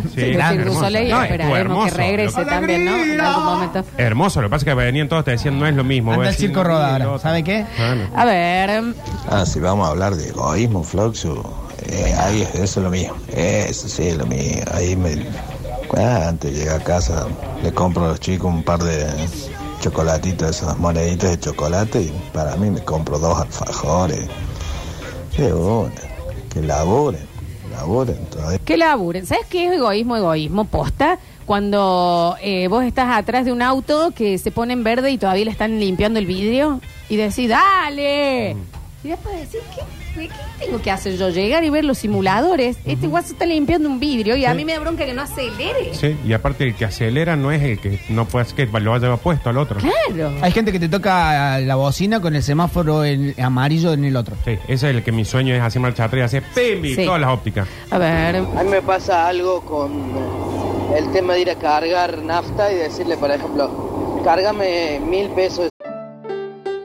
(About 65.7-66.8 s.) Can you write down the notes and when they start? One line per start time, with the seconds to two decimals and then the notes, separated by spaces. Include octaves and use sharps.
65.80 D5
65.84 D3 A3 E5
66.24 A4
66.29 G4
66.66 G4